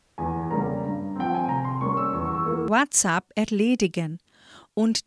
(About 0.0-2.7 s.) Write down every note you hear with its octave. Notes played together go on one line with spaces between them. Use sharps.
E2 G#5
C#3 G3 A#3 A#5
G2
F3 C4 G5
G#5
C3 A#5
C6
G3 A#3 C#4 C#6
E6
E2 C#6
C#6
E6
E3 A#3